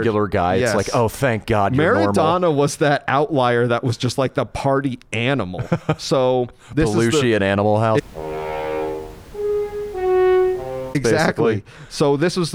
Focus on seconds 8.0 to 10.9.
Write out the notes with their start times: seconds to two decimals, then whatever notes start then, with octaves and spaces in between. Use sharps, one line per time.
8.15 D#2
9.34 G#4
9.94 F#4
10.55 C3